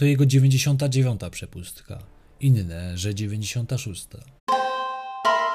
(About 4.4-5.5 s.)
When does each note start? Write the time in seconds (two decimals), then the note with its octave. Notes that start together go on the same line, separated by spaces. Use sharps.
4.48 C5 G5
5.25 A#4 E5 B5 C6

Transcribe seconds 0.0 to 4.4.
jego 99 przepustka, inne, że 96.